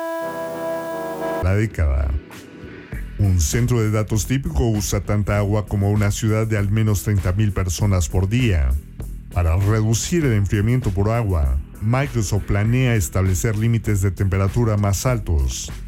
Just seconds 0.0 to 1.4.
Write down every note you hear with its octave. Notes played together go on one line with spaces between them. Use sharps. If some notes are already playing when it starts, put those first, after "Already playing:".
Already playing: E4
E2 C3 E3 G3
E4
D#2 D#3 F#3
E4